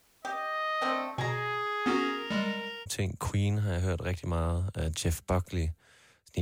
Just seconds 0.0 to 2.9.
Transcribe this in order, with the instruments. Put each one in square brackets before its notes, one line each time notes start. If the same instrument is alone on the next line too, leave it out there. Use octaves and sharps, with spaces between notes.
[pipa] G4 [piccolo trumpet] D#5
[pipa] A3 C4 D4
[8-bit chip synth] B2 [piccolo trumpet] G#4 [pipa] G#5 A#5
[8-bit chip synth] B3 C#4 F#4 [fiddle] A#4
[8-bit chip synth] G3 G#3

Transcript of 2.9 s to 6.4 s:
ting. Queen har jeg hørt rigtig meget. Uh, Jeff Buckley. I